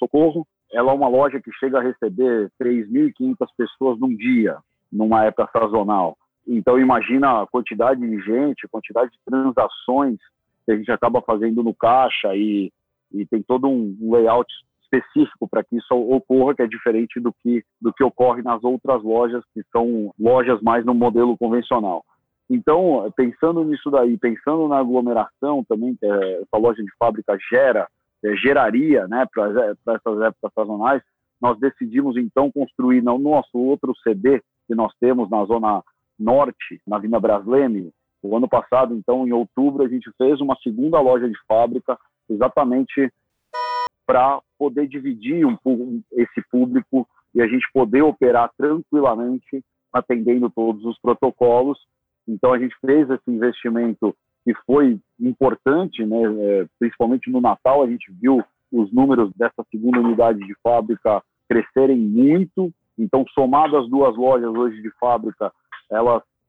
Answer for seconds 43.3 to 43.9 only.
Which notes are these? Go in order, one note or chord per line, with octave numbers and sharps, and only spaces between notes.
B4 D#5